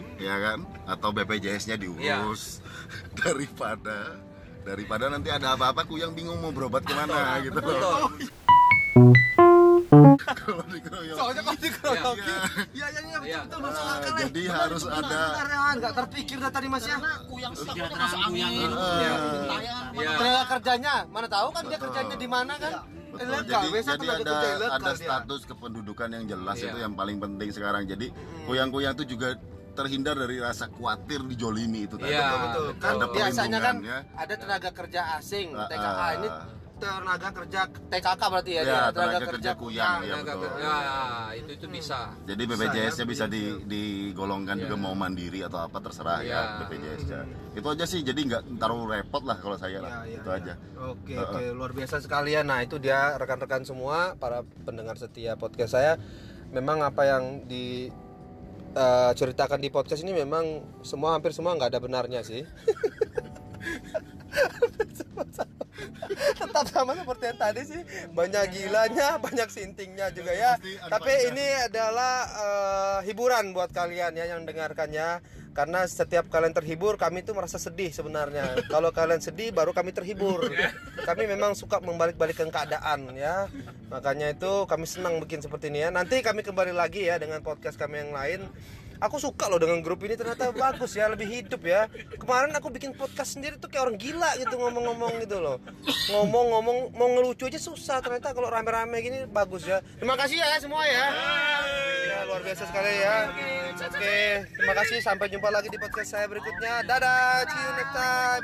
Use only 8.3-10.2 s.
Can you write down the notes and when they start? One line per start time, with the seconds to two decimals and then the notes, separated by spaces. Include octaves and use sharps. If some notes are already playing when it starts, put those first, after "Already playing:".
8.49 B5
8.71 C#7
8.96 B2
9.15 B6
9.39 F4
9.92 D3
10.04 C#4